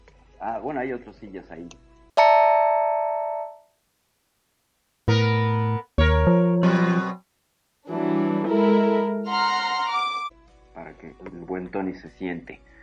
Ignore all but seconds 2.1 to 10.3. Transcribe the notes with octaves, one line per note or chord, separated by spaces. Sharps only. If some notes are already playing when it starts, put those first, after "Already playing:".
D5 E5 A5 A#5 C#7
A2 B3 A#4
D#2 A#4 C#5
F3
B2 F#3 C4
E3 F#3 G3 D4
G#3 E4 A4 A#4
F#5 A#5 C6 F6
D6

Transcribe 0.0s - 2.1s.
ah, bueno, hay otras sillas ahí